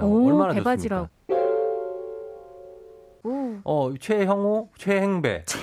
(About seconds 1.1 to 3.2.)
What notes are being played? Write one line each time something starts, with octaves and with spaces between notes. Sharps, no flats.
F#4 G4 A4 C5 C#5 F5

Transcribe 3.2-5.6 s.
좋습니까? 어, 최형호, 최행배.